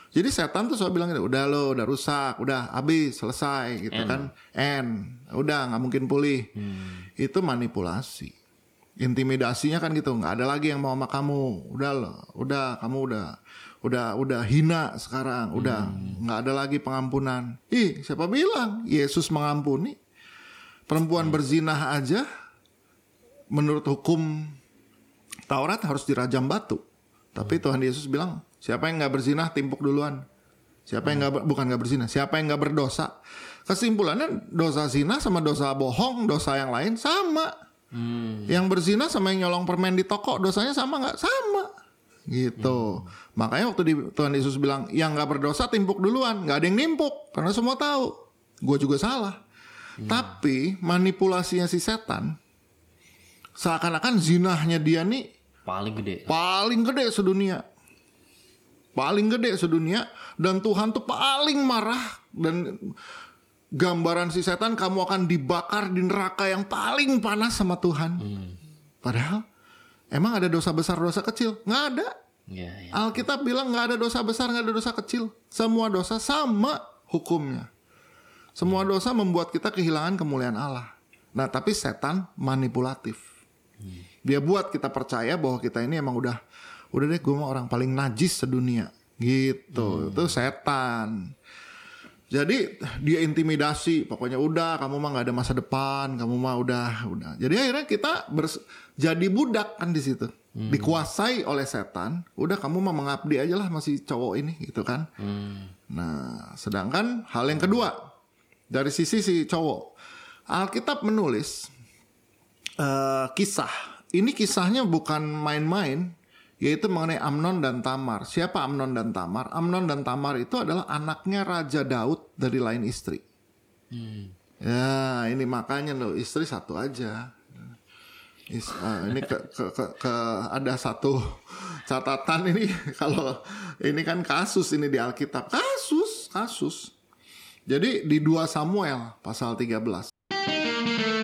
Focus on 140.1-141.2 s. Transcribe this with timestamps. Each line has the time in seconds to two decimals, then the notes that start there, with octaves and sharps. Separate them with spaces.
140.31 G4
140.48 D#4
140.65 A#3
140.86 A#3
140.98 A3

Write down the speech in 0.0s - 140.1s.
Jadi setan tuh selalu bilang gitu, udah lo, udah rusak, udah habis, selesai gitu End. kan. End, udah nggak mungkin pulih. Itu manipulasi. Intimidasinya kan gitu, nggak ada lagi yang mau sama kamu. Udah lo, udah kamu udah udah udah hina sekarang, udah nggak ada lagi pengampunan. Ih, siapa bilang Yesus mengampuni? Perempuan berzinah aja menurut hukum Taurat harus dirajam batu. Tapi Tuhan Yesus bilang, siapa yang nggak berzinah timpuk duluan. Siapa yang nggak bukan nggak berzinah, siapa yang nggak berdosa. Kesimpulannya dosa zina sama dosa bohong, dosa yang lain sama. Yang berzina sama yang nyolong permen di toko dosanya sama nggak? Sama. Gitu. Makanya waktu di, Tuhan Yesus bilang yang nggak berdosa timpuk duluan, nggak ada yang nimpuk karena semua tahu. Gue juga salah. Tapi manipulasinya si setan seakan-akan zinahnya dia nih paling gede paling gede sedunia. paling gede sedunia dan Tuhan tuh paling marah dan gambaran si setan kamu akan dibakar di neraka yang paling panas sama Tuhan. Padahal emang ada dosa besar dosa kecil? Nggak ada. Ya, ya. Alkitab bilang nggak ada dosa besar nggak ada dosa kecil. Semua dosa sama hukumnya. Semua dosa membuat kita kehilangan kemuliaan Allah. Nah tapi setan manipulatif. Dia buat kita percaya bahwa kita ini emang udah udah deh gue mah orang paling najis sedunia gitu. Itu setan. Jadi dia intimidasi, pokoknya udah kamu mah nggak ada masa depan, kamu mah udah udah. Jadi akhirnya kita bers- jadi budak kan di situ, dikuasai oleh setan. Udah kamu mah mengabdi aja lah masih cowok ini gitu kan. Nah, sedangkan hal yang kedua dari sisi si cowok, Alkitab menulis eh, kisah. Ini kisahnya bukan main-main, yaitu mengenai Amnon dan Tamar. Siapa Amnon dan Tamar? Amnon dan Tamar itu adalah anaknya Raja Daud dari lain istri. Ya, ini makanya loh istri satu aja. Is- ah, ini ke, ke, ke, ke- ada satu catatan ini kalau ini kan kasus ini di Alkitab kasus kasus. Jadi di 2 Samuel pasal 13